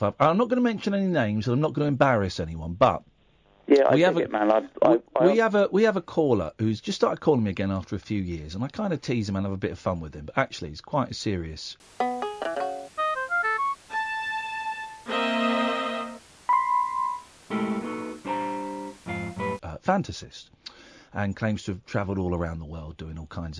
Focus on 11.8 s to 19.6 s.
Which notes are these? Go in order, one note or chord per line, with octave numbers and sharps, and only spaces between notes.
B3
G#4
D#3 E3
C#3 F#4
D#5
C5
F5
A4
C#6
A5
A#3 C4 D#5 E5
B5 C6
G#3 A3 E4 G4 A4 A#4
A#3 B3 D#4 F#4 A4
G3 D4 C5 G#5 A#5
F2 G#2 F4 A4 F5
F#2 A2 G3 B4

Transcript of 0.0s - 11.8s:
up. I'm not going to mention any names, and I'm not going to embarrass anyone. But yeah, I we have a- it, man. I, I, I, we have a we have a caller who's just started calling me again after a few years, and I kind of tease him and have a bit of fun with him. But actually, he's quite a serious